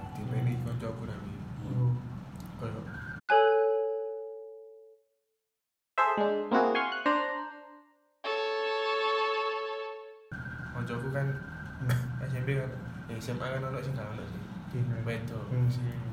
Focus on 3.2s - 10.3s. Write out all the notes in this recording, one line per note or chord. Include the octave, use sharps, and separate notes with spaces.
A4 C#5 G#5 F#6
G#4 A4 C5 E5
G#3 D4
A#3 C4 E4 F#4 G#4
G#5 C6 C#6 F6
F#6
D4 C5 A#5
A4 C#5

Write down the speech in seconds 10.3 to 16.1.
koncoku kan Hmm. SMP kan ya SMA kan ono sing gak ono sih. Beto, Hmm. sing